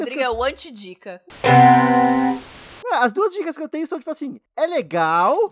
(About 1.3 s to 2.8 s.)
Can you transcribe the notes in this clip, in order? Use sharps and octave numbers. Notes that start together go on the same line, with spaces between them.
C3 B3 C4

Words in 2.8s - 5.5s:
As duas dicas que eu tenho são, tipo assim, é legal,